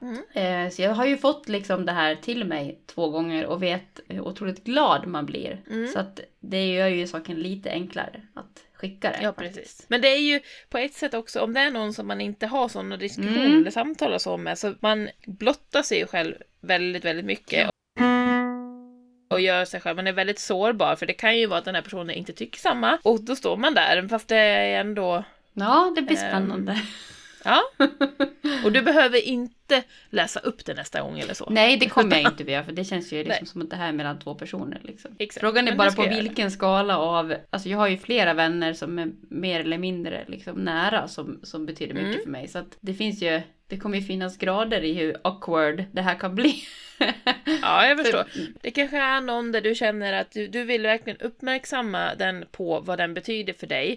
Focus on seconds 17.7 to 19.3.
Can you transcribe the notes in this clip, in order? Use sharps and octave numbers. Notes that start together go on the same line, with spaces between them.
B3